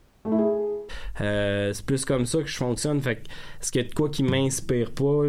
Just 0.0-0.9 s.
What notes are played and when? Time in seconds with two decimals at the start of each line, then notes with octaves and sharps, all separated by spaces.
0.25 A3
0.32 E4
0.38 G#4